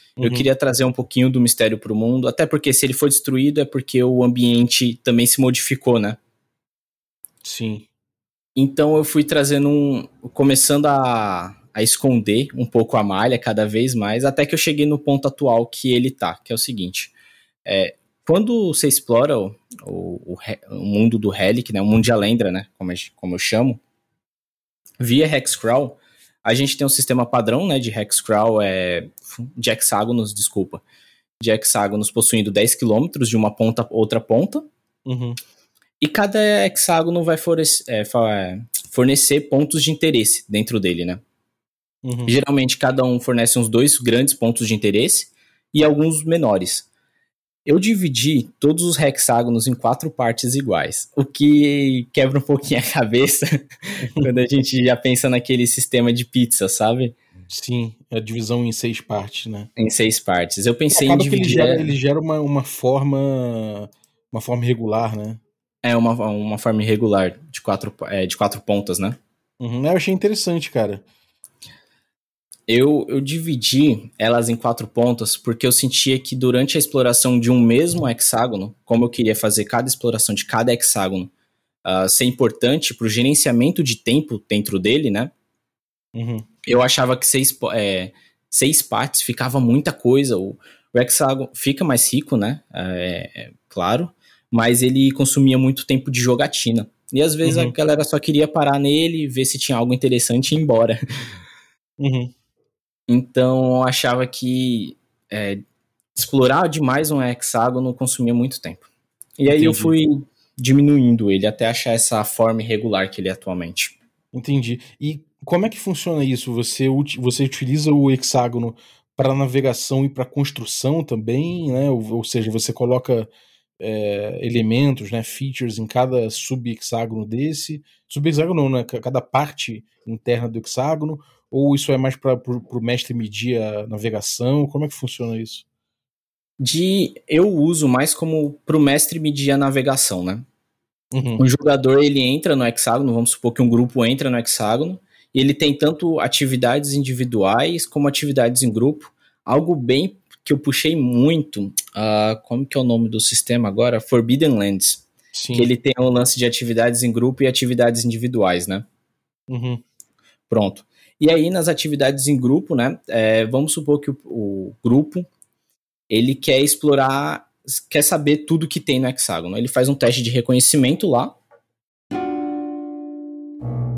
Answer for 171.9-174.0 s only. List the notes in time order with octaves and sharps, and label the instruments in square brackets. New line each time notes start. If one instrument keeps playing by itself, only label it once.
[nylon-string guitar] D4 F4 F#4
[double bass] B1 A#2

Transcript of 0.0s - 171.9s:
Uhum. Eu queria trazer um pouquinho do mistério pro mundo, até porque se ele for destruído é porque o ambiente também se modificou, né? Sim. Então eu fui trazendo um. começando a, a esconder um pouco a malha cada vez mais, até que eu cheguei no ponto atual que ele tá, que é o seguinte. É, quando você explora o, o, o, mundo do Relic, né, o mundo de Alendra, né, como, eu, como eu chamo, via Hexcrawl, a gente tem um sistema padrão né, de Hexcrawl, é, de hexágonos, desculpa, de hexágonos possuindo 10 km de uma ponta a outra ponta. Uhum. E cada hexágono vai fornecer, é, é, fornecer pontos de interesse dentro dele, né? Uhum. Geralmente cada um fornece uns dois grandes pontos de interesse e alguns menores. Eu dividi todos os hexágonos em quatro partes iguais, o que quebra um pouquinho a cabeça quando a gente já pensa naquele sistema de pizza, sabe? Sim, a divisão em seis partes, né? Em seis partes. Eu pensei Acaba em dividir. ele gera, ele gera uma, uma forma. Uma forma irregular, né? É, uma, uma forma irregular de quatro, é, de quatro pontas, né? Uhum, eu achei interessante, cara eu, eu dividi elas em quatro pontas porque eu sentia que durante a exploração de um mesmo hexágono, como eu queria fazer cada exploração de cada hexágono uh, ser importante para o gerenciamento de tempo dentro dele, né? Uhum. Eu achava que seis, é, seis partes ficava muita coisa. O, o hexágono fica mais rico, né? É, é, claro, mas ele consumia muito tempo de jogatina. E às vezes uhum. a galera só queria parar nele, ver se tinha algo interessante e ir embora. Uhum. Então eu achava que é, explorar demais um hexágono consumia muito tempo. E Entendi. aí eu fui diminuindo ele até achar essa forma irregular que ele é atualmente. Entendi. E como é que funciona isso? Você, você utiliza o hexágono para navegação e para construção também, né? Ou, ou, seja, você coloca é, elementos, né, features em cada sub-hexágono desse. Sub-hexágono não, né? Cada parte interna do hexágono. Ou isso é mais para o mestre medir a navegação? Como é que funciona isso? De eu uso mais como para o mestre medir a navegação, né? Uhum. O jogador ele entra no hexágono, vamos supor que um grupo entra no hexágono, e ele tem tanto atividades individuais como atividades em grupo. Algo bem que eu puxei muito, uh, como que é o nome do sistema agora? Forbidden Lands. Sim. Que ele tem o um lance de atividades em grupo e atividades individuais, né? Uhum. Pronto. E aí, nas atividades em grupo, né? É, vamos supor que o, o, grupo ele quer explorar, quer saber tudo que tem no hexágono. Ele faz um teste de reconhecimento lá.